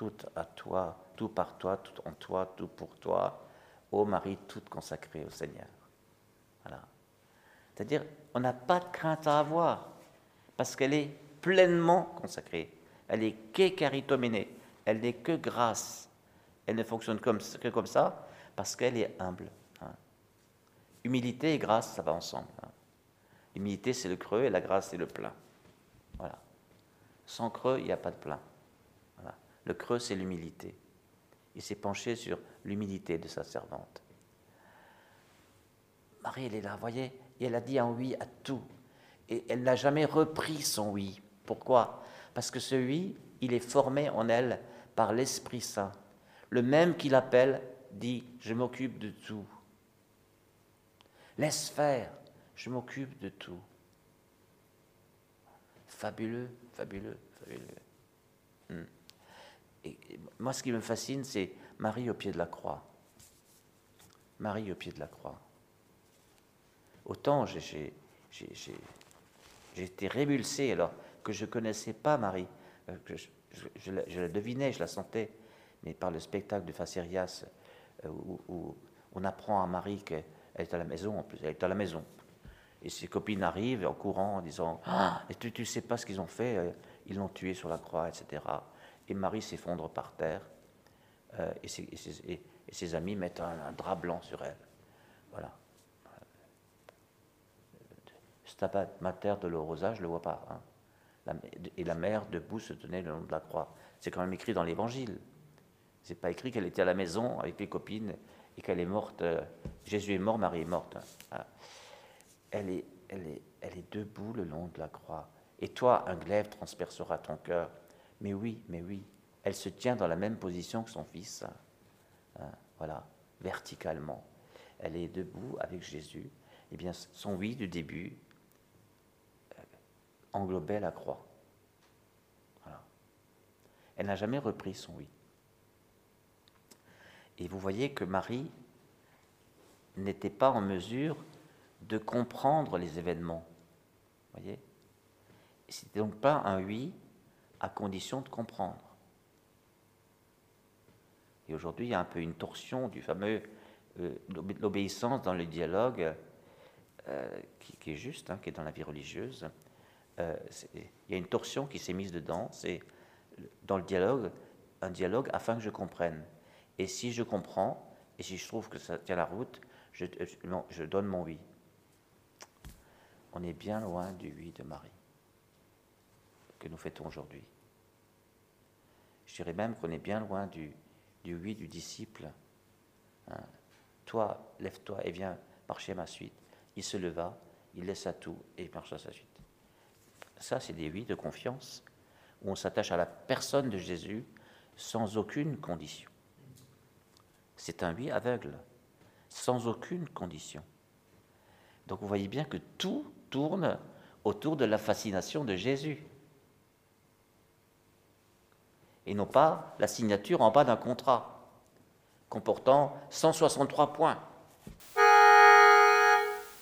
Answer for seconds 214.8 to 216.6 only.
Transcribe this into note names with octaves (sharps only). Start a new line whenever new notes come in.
G#4 A#4 F#5 G#5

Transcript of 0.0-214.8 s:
à, toi, tout par toi, tout en toi, tout pour toi, ô Marie toute consacrée au Seigneur. Voilà. C'est-à-dire, on n'a pas de crainte à avoir, parce qu'elle est pleinement consacrée. Elle est qu'écaritomène, elle n'est que grâce. Elle ne fonctionne que comme ça, parce qu'elle est humble. Humilité et grâce, ça va ensemble. Hein. Humilité, c'est le creux et la grâce, c'est le plein. Voilà. Sans creux, il n'y a pas de plein. Le creux, c'est l'humilité. Il s'est penché sur l'humilité de sa servante. Marie, elle est là, voyez, et elle a dit un oui à tout. Et elle n'a jamais repris son oui. Pourquoi? Parce que ce oui, il est formé en elle par l'Esprit Saint. Le même qui l'appelle dit, je m'occupe de tout. Laisse faire, je m'occupe de tout. Fabuleux, fabuleux, fabuleux. Hmm. Et, moi, ce qui me fascine, c'est Marie au pied de la croix. Marie au pied de la croix. Autant j'ai J'étais révulsé alors que je ne connaissais pas Marie. Euh, je, la, devinais, je la sentais. Mais par le spectacle de Facerias, euh, où, on apprend à Marie qu'elle est à la maison, en plus, elle est à la maison. Et ses copines arrivent en courant en disant Ah, tu ne sais pas ce qu'ils ont fait, euh, ils l'ont tué sur la croix, etc. Et Marie s'effondre par terre, et, ses, amis mettent un, drap blanc sur elle. Voilà. Stabat Mater de l'Orosa, je ne le vois pas. Hein. et la mère debout se tenait le long de la croix. C'est quand même écrit dans l'Évangile. C'est pas écrit qu'elle était à la maison avec les copines et qu'elle est morte. Euh, Jésus est mort, Marie est morte. Hein. Elle, est, elle, est, elle est debout le long de la croix. Et toi, un glaive transpercera ton cœur. Mais oui, mais oui, elle se tient dans la même position que son fils. Hein. voilà, verticalement. Elle est debout avec Jésus. Eh bien, son oui du début englobait la croix. Voilà. Elle n'a jamais repris son oui. Et vous voyez que Marie n'était pas en mesure de comprendre les événements. Vous voyez? C'était donc pas un oui à condition de comprendre. Et aujourd'hui, il y a un peu une torsion du fameux euh, l'obéissance dans le dialogue euh, qui, est juste, hein, qui est dans la vie religieuse. Euh, il y a une torsion qui s'est mise dedans, c'est dans le dialogue, un dialogue afin que je comprenne. Et si je comprends, et si je trouve que ça tient la route, je, je donne mon oui. On est bien loin du oui de Marie que nous fêtons aujourd'hui. Je dirais même qu'on est bien loin du, du oui du disciple. Hein. Toi, lève-toi et viens marcher ma suite. Il se leva, il laissa tout et marcha à sa suite. Ça, c'est des oui de confiance, où on s'attache à la personne de Jésus sans aucune condition. C'est un oui aveugle, sans aucune condition. Donc vous voyez bien que tout tourne autour de la fascination de Jésus. Et non pas la signature en bas d'un contrat comportant 163 points.